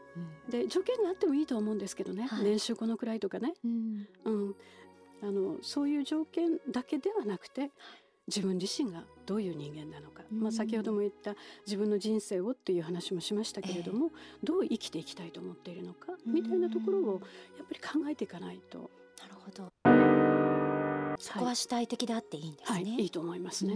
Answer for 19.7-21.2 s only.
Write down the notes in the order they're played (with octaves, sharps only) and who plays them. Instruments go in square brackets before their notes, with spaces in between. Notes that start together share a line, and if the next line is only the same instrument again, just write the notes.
[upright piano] D#2 D3 G3 B3 D#4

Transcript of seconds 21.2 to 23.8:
そこは主体的であっていいんですね、はい、いいと思いますね。